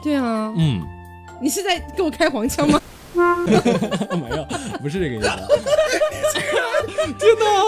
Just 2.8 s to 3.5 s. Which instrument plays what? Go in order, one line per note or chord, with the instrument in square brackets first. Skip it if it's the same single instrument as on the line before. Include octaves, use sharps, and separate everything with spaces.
[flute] F4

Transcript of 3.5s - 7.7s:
没有，不是这个意思。天哪！